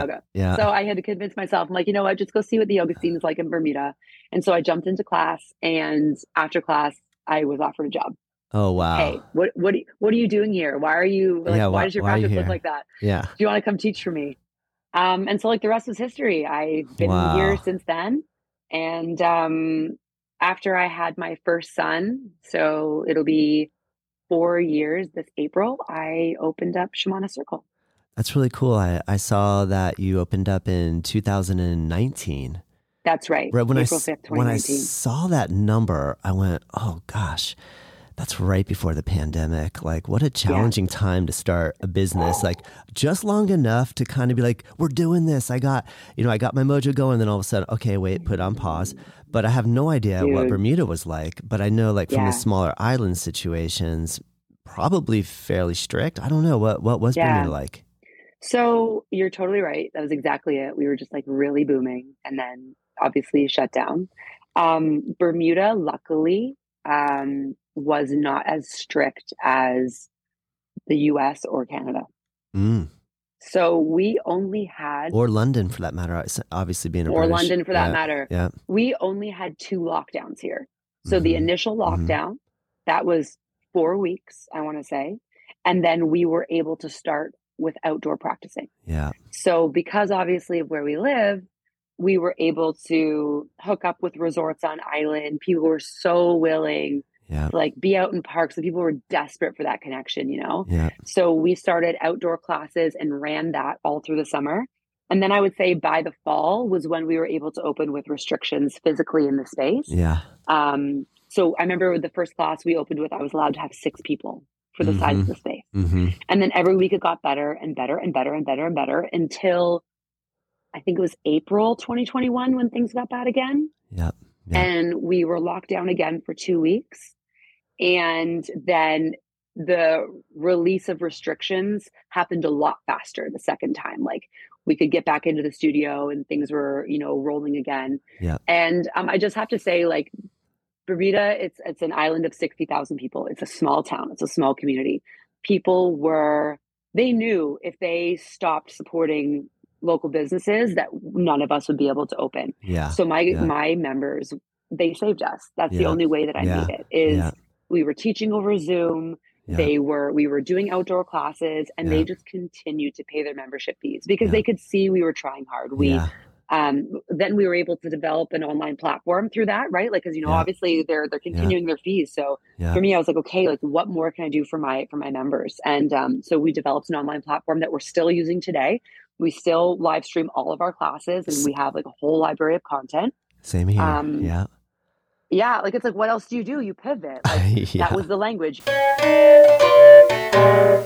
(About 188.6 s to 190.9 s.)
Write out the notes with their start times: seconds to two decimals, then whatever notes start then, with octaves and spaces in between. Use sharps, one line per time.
188.67 C#4
188.98 D4 D#4
189.44 D4 F#5
189.59 F4 B4 D5
190.10 A3 F#4
190.32 A#2 G3 G#3 B3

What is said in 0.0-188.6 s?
yoga. Yeah. So I had to convince myself, I'm like, you know what, just go see what the yoga scene is like in Bermuda. And so I jumped into class, and after class, I was offered a job. oh, wow. Hey, what what what are you doing here? Why are you like? Yeah, why, why- does your are you practice look like that? Yeah. Do you want to come teach for me? Um, and so like the rest was history. I've been Wow. here since then, and um, after I had my first son, so it'll be four years this April. I opened up Shamana Circle. That's really cool. I, I saw that you opened up in 2019. That's right. Right when I April fifth, when I saw that number, I went, "Oh gosh, that's right before the pandemic. Like, what a challenging time to start a business. Like, just long enough to kind of be like, we're doing this. I got, you know, I got my mojo going. Then all of a sudden, okay, wait, put on pause. But I have no idea what Bermuda was like. But I know, like, from Yeah. the smaller island situations, probably fairly strict. I don't know what what was Yeah. Bermuda like. So you're totally right. That was exactly it. We were just like really booming and then obviously shut down. Um, Bermuda, luckily, um, was not as strict as the US or Canada. Mm. So we only had, Or London, for that matter. Obviously, being a or British- London for that yeah, matter, Yeah. we only had two lockdowns here. So the Mhm. initial Mhm. lockdown, that was four weeks, I want to say. And then we were able to start with outdoor practicing. Yeah. So, because obviously of where we live, we were able to hook up with resorts on island. People were so willing Yeah. to like be out in parks. So people were desperate for that connection, you know? Yeah. So we started outdoor classes and ran that all through the summer. And then I would say by the fall was when we were able to open with restrictions physically in the space. Yeah. Um, so I remember the first class we opened with, I was allowed to have six people for the size Mhm. of the space. hmm And then every week it got better and better and better and better and better until I think it was April 2021 when things got bad again. Yep. Yeah. And we were locked down again for two weeks. And then the release of restrictions happened a lot faster the second time. Like we could get back into the studio and things were, you know, rolling again. Yeah. And um, I just have to say, like, Bermuda, it's it's an island of sixty thousand people. It's a small town. It's a small community. People were they knew if they stopped supporting local businesses that none of us would be able to open. Yeah. So my yeah. my members they saved us. That's the only way that I Yeah. made it. Is Yeah. we were teaching over Zoom. Yeah. They were we were doing outdoor classes and Yeah. they just continued to pay their membership fees because Yeah. they could see we were trying hard. We yeah. um, then we were able to develop an online platform through that, right? Like, because you know, Yeah. obviously they're they're continuing their fees. So Yeah. for me, I was like, okay, like what more can I do for my for my members? And um, so we developed an online platform that we're still using today. We still live stream all of our classes, and we have like a whole library of content. Same here. um, yeah. Yeah, like it's like, what else do you do? You pivot. Like, yeah. That was the language.